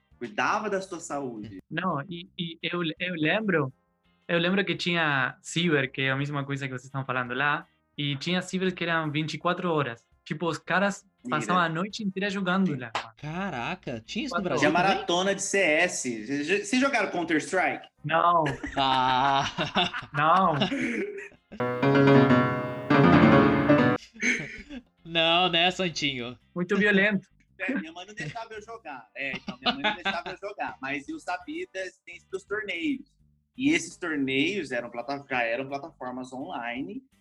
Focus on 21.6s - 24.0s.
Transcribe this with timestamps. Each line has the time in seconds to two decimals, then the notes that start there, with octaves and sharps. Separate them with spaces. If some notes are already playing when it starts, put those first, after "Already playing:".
Already playing: B2 B3
21.82 C#3
21.95 C#3
22.07 C#3
22.14 B2
22.30 B2
22.90 D3
22.94 C#3
23.03 F2 F3
23.12 D2 D3
23.22 A2 A3
23.32 C#3 C#4
23.69 D3 D4
23.78 B2 B3